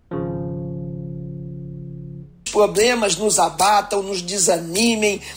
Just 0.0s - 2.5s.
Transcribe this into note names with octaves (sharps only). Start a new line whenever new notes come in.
G#1 C#3 F3